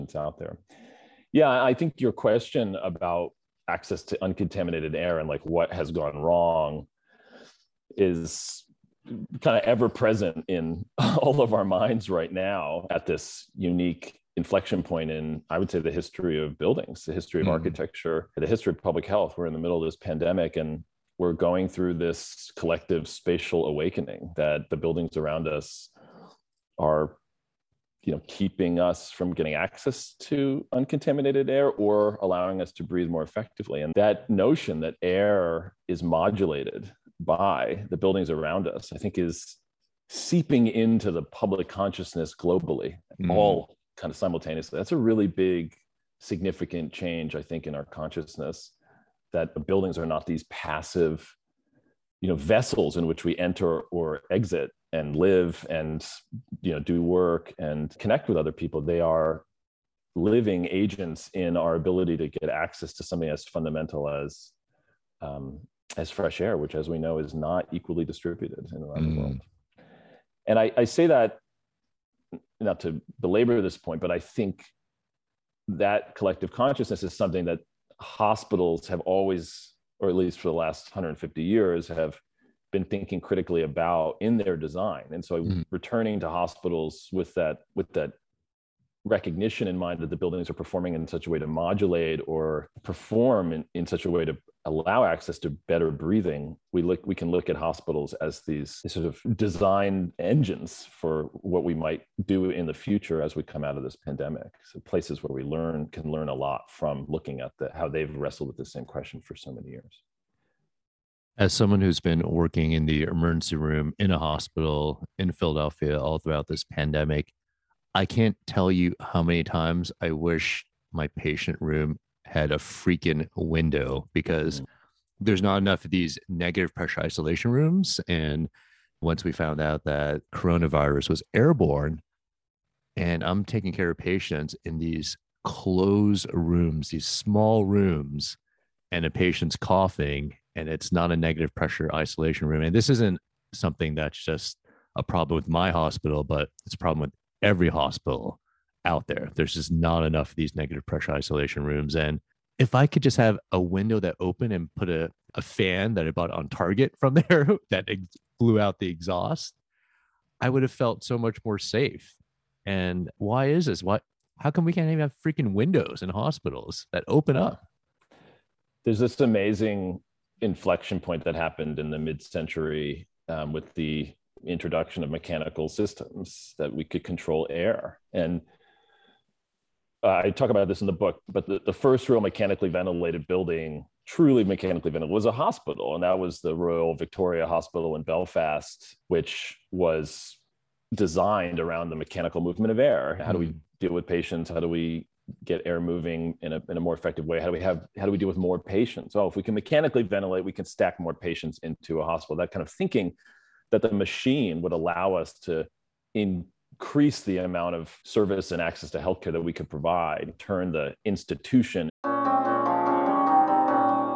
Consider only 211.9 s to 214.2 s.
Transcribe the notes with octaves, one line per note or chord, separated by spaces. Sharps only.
A#2 C#4
G#3 C4
A#2 C#4
F3 G#3 F4
C3 C#4
G3 C#4
C3 D#3 D#4
G3 C4
A#2 C#4
G3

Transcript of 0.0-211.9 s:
it's out there. Yeah i think your question about access to uncontaminated air and like what has gone wrong is kind of ever present in all of our minds right now at this unique inflection point in i would say the history of buildings the history of mm. architecture the history of public health we're in the middle of this pandemic and we're going through this collective spatial awakening that the buildings around us are you know keeping us from getting access to uncontaminated air or allowing us to breathe more effectively and that notion that air is modulated by, the buildings around us, I think is seeping into the public consciousness globally, mm. all kind of simultaneously. That's a really big, significant change, I think, in our consciousness that buildings are not these passive, you know, vessels in which we enter or exit and live and you know do work and connect with other people. They are living agents in our ability to get access to something as fundamental as um, as fresh air, which, as we know, is not equally distributed in around mm. the world. And I, I say that not to belabor this point, but I think that collective consciousness is something that hospitals have always, or at least for the last 150 years, have been thinking critically about in their design. And so mm. returning to hospitals with that with that recognition in mind that the buildings are performing in such a way to modulate or perform in, in such a way to allow access to better breathing we look we can look at hospitals as these sort of design engines for what we might do in the future as we come out of this pandemic. So places where we learn can learn a lot from looking at the, how they've wrestled with the same question for so many years. As someone who's been working in the emergency room in a hospital in Philadelphia all throughout this pandemic, I can't tell you how many times I wish my patient room had a freaking window because mm-hmm. there's not enough of these negative pressure isolation rooms. And once we found out that coronavirus was airborne, and I'm taking care of patients in these closed rooms, these small rooms, and a patient's coughing, and it's not a negative pressure isolation room. And this isn't something that's just a problem with my hospital, but it's a problem with every hospital out there. There's just not enough of these negative pressure isolation rooms. And if I could just have a window that opened and put a, a fan that I bought on Target from there that ex- blew out the exhaust, I would have felt so much more safe. And why is this? What? How come we can't even have freaking windows in hospitals that open up? There's this amazing inflection point that happened in the mid-century um, with the introduction of mechanical systems that we could control air. And uh, I talk about this in the book, but the, the first real mechanically ventilated building, truly mechanically ventilated, was a hospital. And that was the Royal Victoria Hospital in Belfast, which was designed around the mechanical movement of air. How do we hmm. deal with patients? How do we get air moving in a, in a more effective way? How do we have, how do we deal with more patients? Oh, if we can mechanically ventilate, we can stack more patients into a hospital. That kind of thinking that the machine would allow us to increase the amount of service and access to healthcare that we could provide, turn the institution